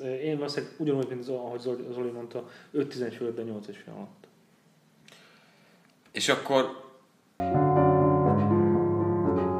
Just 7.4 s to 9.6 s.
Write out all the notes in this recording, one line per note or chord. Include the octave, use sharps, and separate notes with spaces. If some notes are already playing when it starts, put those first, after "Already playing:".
Already playing: F#2 F5
D3 F#3
F#2 D5
D3 F#3
G#2 B4
F3
G#2
F3
F#2 A4
G#4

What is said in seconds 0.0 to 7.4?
Én valószínűleg ugyanúgy, mint az, ahogy Zoli, Zoli mondta, 5-11 fölött, 8 és fél alatt. És akkor